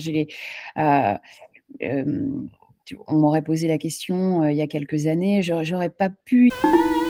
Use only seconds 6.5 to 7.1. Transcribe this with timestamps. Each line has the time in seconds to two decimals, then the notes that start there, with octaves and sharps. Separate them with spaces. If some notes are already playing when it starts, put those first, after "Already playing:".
Already playing: C5
6.64 D#4
6.73 E4 B4